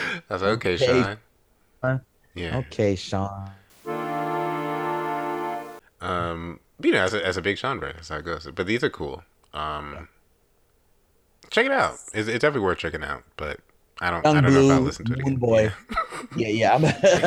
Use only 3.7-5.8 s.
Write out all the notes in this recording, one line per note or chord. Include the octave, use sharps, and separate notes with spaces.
D#3 A#3 D4 F4 A4